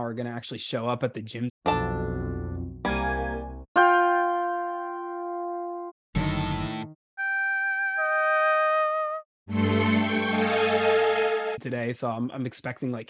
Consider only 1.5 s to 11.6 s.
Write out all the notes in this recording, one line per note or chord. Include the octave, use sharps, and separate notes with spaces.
B1 F2 B2 D4 A4 A5
C2 G3 A#3 G#5
F4 G5
F#1 A2 D3 D#3 F#3 A4
G5
D#5
G2 A3 A4 C6 C#7
G5 C#6 G6
A4 D#5 F5 G#5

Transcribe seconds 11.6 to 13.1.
today. So I'm I'm expecting like